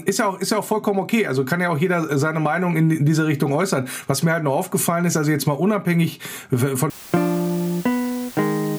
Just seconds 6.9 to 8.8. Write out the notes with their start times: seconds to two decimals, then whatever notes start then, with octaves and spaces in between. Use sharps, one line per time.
7.14 F3 D4
7.85 B3
8.37 D#3 G#3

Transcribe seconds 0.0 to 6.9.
ist ja auch ist ja auch vollkommen okay. Also kann ja auch jeder seine Meinung in diese Richtung äußern. Was mir halt noch aufgefallen ist, also jetzt mal unabhängig von